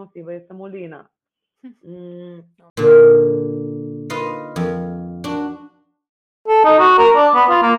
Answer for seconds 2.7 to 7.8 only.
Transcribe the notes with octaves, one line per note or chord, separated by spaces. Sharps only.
A#2 D3
F4 B4 D#5 F5
F2
D4 F#4
A4
D#4
F#4
A#4
D4
B3
F4
A#3